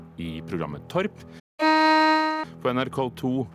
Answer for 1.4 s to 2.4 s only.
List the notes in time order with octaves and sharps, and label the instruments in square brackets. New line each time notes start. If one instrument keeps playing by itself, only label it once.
[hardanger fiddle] D#4